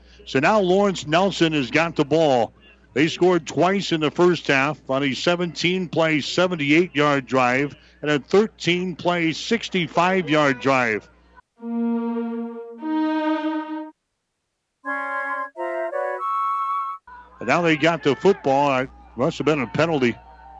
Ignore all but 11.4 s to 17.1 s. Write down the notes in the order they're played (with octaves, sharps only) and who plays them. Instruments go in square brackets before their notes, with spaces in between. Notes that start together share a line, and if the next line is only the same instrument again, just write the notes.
[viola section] A#3
D#4
[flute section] C#4 D5 C6 G#6
F4 C5 E5 A#5
F#4 B4 C#5 D5
C#6 E6